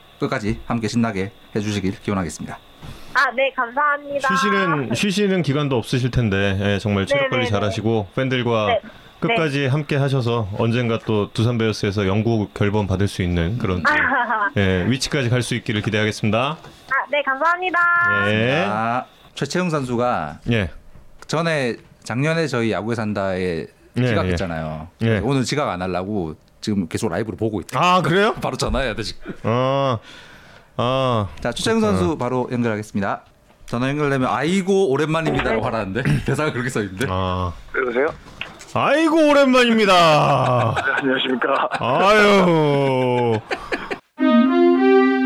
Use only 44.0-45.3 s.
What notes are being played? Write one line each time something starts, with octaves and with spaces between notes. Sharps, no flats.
C4 D#4
A#3
C4
F4
G4